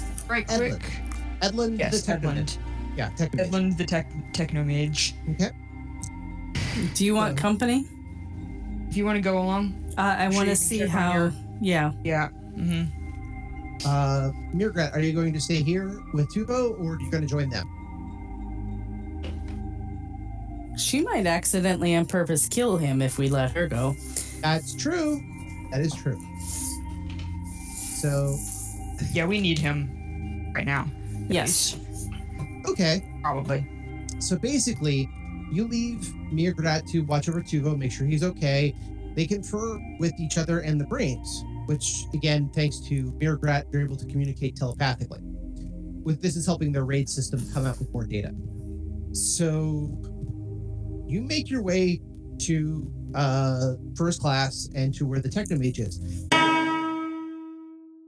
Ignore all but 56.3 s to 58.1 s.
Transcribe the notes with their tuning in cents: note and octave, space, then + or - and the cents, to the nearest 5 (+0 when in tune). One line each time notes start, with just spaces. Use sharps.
E4 -45